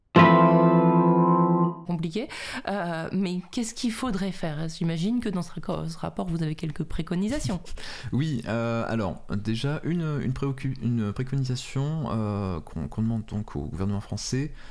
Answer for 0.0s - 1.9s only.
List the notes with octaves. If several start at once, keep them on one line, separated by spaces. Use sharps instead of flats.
E3 F3 A3 C4 B4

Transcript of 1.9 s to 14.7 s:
compliqué. Euh, mais qu'est-ce qu'il faudrait faire? J'imagine que dans ce, rapport, vous avez quelques préconisations. Oui, euh, alors déjà une, une, une préconisation euh, qu'on qu'on demande donc au gouvernement français,